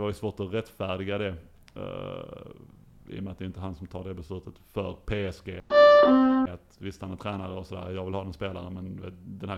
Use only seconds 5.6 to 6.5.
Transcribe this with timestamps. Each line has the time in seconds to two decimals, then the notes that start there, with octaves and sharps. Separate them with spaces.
5.71 D5
6.06 C4